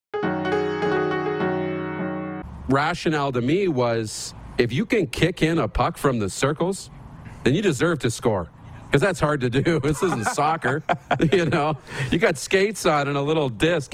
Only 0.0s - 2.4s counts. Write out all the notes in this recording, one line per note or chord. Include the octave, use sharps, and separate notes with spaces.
G#4
F#2 D#3 F#4
F#4
G#4
F#2 D#3 G#4
F#4
G#4
F#4
G#4
F#2 D#3 F#4
F#2 D#3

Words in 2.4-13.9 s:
rationale to me was if you can kick in a puck from the circles, then you deserve to score because that's hard to do. This isn't soccer, you know. You got skates on and a little disc.